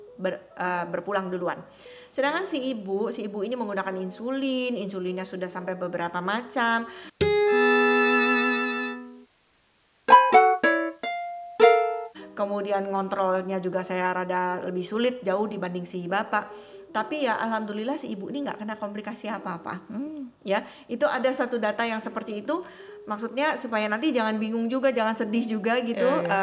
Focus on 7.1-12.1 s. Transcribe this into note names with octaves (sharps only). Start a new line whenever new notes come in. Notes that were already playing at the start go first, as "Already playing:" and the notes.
G#4
B3 E6 A6
C5 G#5 B5
F#4 A4 F#5
E4 C#5 D5
F5
A4 A#4 F5